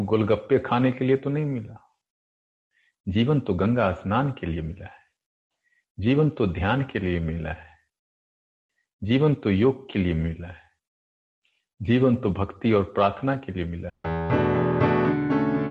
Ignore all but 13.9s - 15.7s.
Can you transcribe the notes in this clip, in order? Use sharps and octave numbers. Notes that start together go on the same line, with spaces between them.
E2
B2 A3 D4 F#4
E2
B2 A3 D4 F#4
D3
A3 C#4
D3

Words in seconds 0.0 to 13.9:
गोलगप्पे खाने के लिए तो नहीं मिला। जीवन तो गंगा स्नान के लिए मिला है। जीवन तो ध्यान के लिए मिला है। जीवन तो योग के लिए मिला है। जीवन तो भक्ति और प्रार्थना के लिए मिला